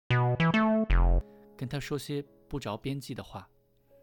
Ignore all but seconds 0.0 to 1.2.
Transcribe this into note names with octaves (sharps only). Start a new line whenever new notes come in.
B2
E3
A3
F1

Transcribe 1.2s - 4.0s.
跟他说些不着边际的话，